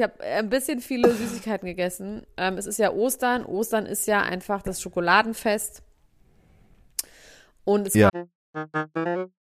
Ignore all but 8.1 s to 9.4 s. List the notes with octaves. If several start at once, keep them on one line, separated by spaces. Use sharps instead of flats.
F3
D#3
D#3
E3
F3
F#3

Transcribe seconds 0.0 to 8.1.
Ich habe ein bisschen viele Süßigkeiten gegessen. Ähm, es ist ja Ostern. Ostern ist ja einfach das Schokoladenfest. Und es Ja.